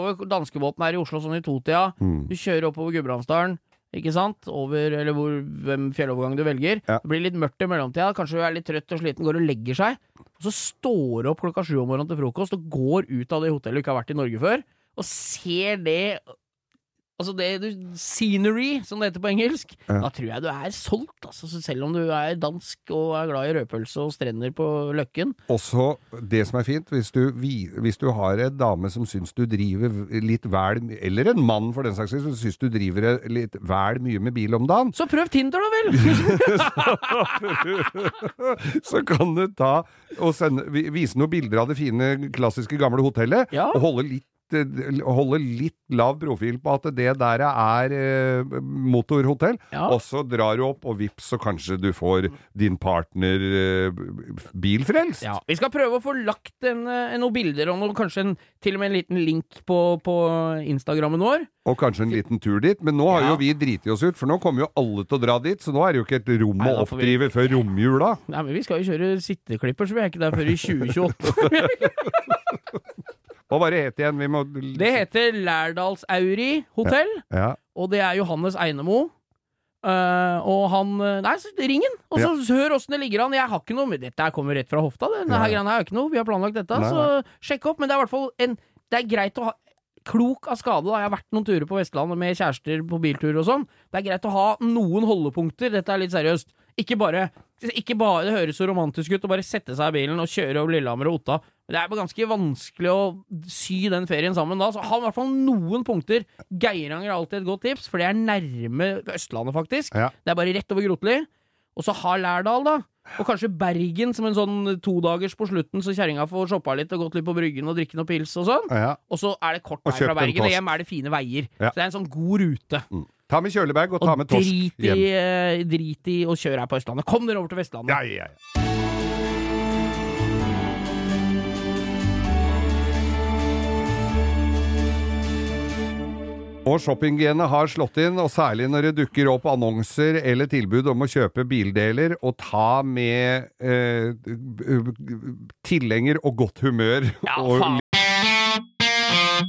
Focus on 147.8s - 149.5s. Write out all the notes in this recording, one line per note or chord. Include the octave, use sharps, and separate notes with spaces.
G3
A3
A#3
F3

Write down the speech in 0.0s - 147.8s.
over danskebåten her i Oslo sånn i totida. Mm. Du kjører oppover Gudbrandsdalen. Ikke sant? Over, eller hvor, hvem fjellovergang du velger. Ja. Det blir litt mørkt i mellomtida. Kanskje du er litt trøtt og sliten, går og legger seg. Og så står du opp klokka sju om morgenen til frokost og går ut av det hotellet du ikke har vært i Norge før, og ser det Altså det du, Scenery, som det heter på engelsk. Ja. Da tror jeg du er solgt, altså. Så selv om du er dansk og er glad i rødpølse og strender på Løkken. Også det som er fint, hvis du, hvis du har en dame som syns du driver litt vel Eller en mann for den saks skyld, som syns du driver litt vel mye med bil om dagen, Så prøv Tinder, da vel! så kan du ta og sende, vise noen bilder av det fine, klassiske gamle hotellet, Ja. og holde litt eh, holde litt lav profil på at det der er eh, motorhotell, Ja. og så drar du opp, og vips, så kanskje du får din partner eh, bilfrelst. Ja, Vi skal prøve å få lagt en, en, noen bilder og noe, kanskje en, til og med en liten link på, på Instagrammen vår. Og kanskje en liten tur dit, men nå har Ja. jo vi driti oss ut, for nå kommer jo alle til å dra dit, så nå er det jo ikke et rom Nei, å oppdrive vi- før romjula. Nei, men Vi skal jo kjøre sitteklipper, så vi er ikke der før i 2028. Hva var det het igjen? Vi må Det heter Lærdalsauri hotell, Ja. og det er Johannes Einemo. Uh, og han eh, Nei, så ring han! Og så hør åssen det ligger an. Jeg har ikke noe med Dette kommer rett fra hofta. Denne Ja. her greia er ikke noe. Vi har planlagt dette, Nei, så sjekk opp. Men det er i hvert fall en Det er greit å ha Klok av skade, da. Jeg har vært noen turer på Vestlandet med kjærester på biltur og sånn. Det er greit å ha noen holdepunkter. Dette er litt seriøst. Ikke bare ikke bare, Det høres så romantisk ut å bare sette seg i bilen og kjøre over Lillehammer og Otta. Men det er ganske vanskelig å sy den ferien sammen da. Så ha i hvert fall noen punkter. Geiranger er alltid et godt tips, for det er nærme Østlandet, faktisk. Ja. Det er bare rett over Grotli. Og så ha Lærdal, da. Og kanskje Bergen som en sånn todagers på slutten, så kjerringa får shoppa litt og gått litt på Bryggen og drikke noe pils og sånn. ja. Og så er det kort vei fra Bergen, og hjem er det fine veier. Ja. Så det er en sånn god rute. Mm. Ta med kjølebag og ta Og med torsk hjem. eh, drit i å kjøre her på Østlandet. Kom dere over til Vestlandet. Ja, ja, ja. Og shoppinggenet har slått inn, og særlig når det dukker opp annonser eller tilbud om å kjøpe bildeler, og ta med eh, tilhenger og godt humør Ja, og faen.